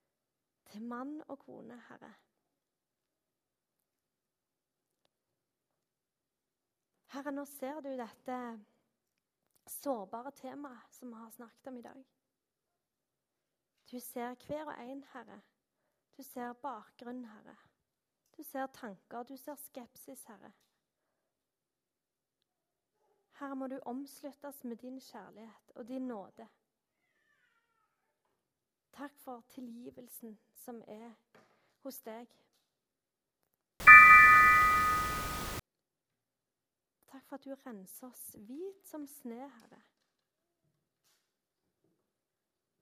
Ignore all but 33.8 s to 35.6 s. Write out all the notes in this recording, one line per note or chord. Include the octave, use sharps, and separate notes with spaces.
D#6 F#6 A6 B6 D7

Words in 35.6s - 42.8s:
Takk for at du renser oss hvit som sne, Herre.